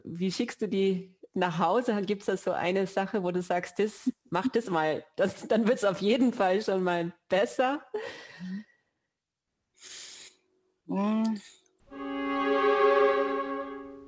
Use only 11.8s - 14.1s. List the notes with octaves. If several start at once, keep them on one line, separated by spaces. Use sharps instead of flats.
C#4 G4 G#4 C#5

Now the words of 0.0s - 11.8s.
Wie schickst du die nach Hause? Gibt es da so eine Sache, wo du sagst, das, mach das mal. Das, dann wird es auf jeden Fall schon mal besser. Hm.